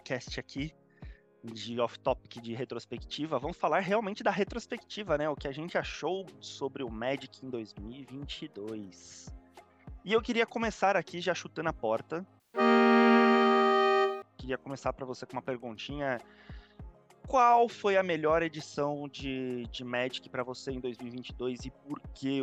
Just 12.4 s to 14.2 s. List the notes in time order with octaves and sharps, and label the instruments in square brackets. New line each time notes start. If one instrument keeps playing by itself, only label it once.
[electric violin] A#3 [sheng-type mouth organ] G4 D#5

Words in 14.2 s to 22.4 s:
Queria começar para você com uma perguntinha. Qual foi a melhor edição de, de Magic para você em 2022 e por que,